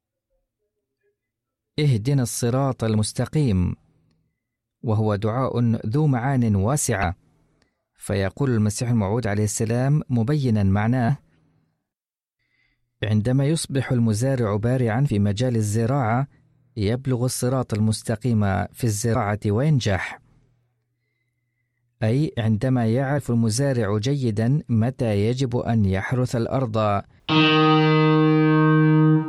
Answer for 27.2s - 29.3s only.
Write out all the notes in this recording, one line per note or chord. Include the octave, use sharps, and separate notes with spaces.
D#3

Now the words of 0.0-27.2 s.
اهدنا الصراط المستقيم وهو دعاء ذو معان واسعة. فيقول المسيح الموعود عليه السلام مبينا معناه عندما يصبح المزارع بارعا في مجال الزراعة يبلغ الصراط المستقيم في الزراعة وينجح. أي عندما يعرف المزارع جيدا متى يجب أن يحرث الأرض؟